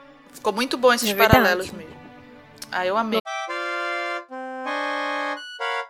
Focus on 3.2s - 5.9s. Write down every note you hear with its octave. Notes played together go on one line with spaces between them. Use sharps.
E5 G5 D6
F4 C5 D5 F5
C4
D4 C5 D#5 G#5 C#6
F#6
A#4 C#5 F5 F#5 B5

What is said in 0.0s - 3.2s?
Ficou muito bom esses é paralelos mesmo. Ah, eu amei.